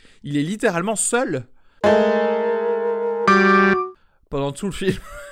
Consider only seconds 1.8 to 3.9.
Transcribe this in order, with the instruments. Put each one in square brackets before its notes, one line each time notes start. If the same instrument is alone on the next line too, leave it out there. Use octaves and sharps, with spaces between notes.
[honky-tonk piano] G#3 A3 [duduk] A#4
[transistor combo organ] G3 [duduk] F#4 [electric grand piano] D6